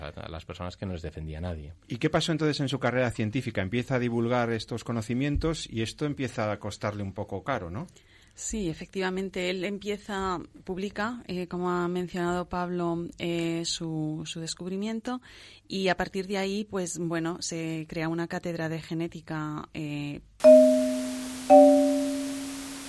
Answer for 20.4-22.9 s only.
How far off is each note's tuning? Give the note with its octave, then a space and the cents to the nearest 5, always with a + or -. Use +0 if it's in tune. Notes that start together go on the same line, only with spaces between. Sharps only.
C4 -40 D#5 +0
C#4 -25 D5 +0 F#5 +45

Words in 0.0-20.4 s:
a, las personas que no les defendía nadie. ¿Y qué pasó entonces en su carrera científica? Empieza a divulgar estos conocimientos y esto empieza a costarle un poco caro, ¿no? Sí, efectivamente, él empieza, publica, eh, como ha mencionado Pablo, eh, su, su descubrimiento y a partir de ahí, pues bueno, se crea una cátedra de genética eh,